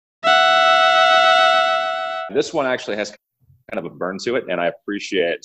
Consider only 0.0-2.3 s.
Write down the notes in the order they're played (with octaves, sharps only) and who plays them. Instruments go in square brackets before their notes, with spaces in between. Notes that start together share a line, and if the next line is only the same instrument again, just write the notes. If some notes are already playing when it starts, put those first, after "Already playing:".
[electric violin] E5 F#5